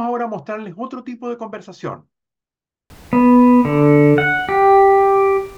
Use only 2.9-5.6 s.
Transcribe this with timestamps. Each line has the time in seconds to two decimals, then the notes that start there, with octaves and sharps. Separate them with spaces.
3.13 B3
3.65 D3
4.18 F#5
4.49 G4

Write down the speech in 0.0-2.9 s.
ahora mostrarles otro tipo de conversación.